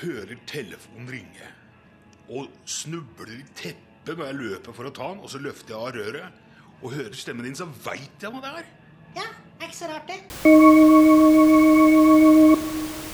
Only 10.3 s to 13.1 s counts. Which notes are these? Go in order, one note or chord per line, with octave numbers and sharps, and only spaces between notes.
D#4 C#6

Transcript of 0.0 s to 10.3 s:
hører telefonen ringe. Og snubler i teppet når jeg løper for å ta den. Og så løfter jeg av røret og hører stemmen din, så veit jeg hva det er. Ja, det er ikke så rart, det.